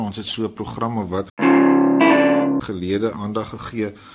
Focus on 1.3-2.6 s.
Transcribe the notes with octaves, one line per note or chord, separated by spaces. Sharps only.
C#2 C#3 F3
E4
D4